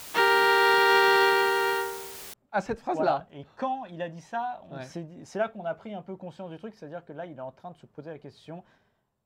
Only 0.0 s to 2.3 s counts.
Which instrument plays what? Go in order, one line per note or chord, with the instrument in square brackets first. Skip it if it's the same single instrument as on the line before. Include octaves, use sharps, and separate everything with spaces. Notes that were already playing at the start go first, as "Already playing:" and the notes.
[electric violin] G4 A#4